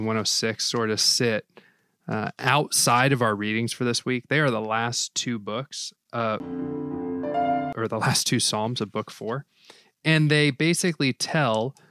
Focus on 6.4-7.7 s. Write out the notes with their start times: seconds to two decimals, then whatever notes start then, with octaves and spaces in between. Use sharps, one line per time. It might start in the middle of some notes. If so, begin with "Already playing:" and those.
Already playing: F2 D3
6.59 F2 D3
6.91 F2 D3
7.22 F2 D3 D5
7.34 F5
7.45 F5
7.56 D3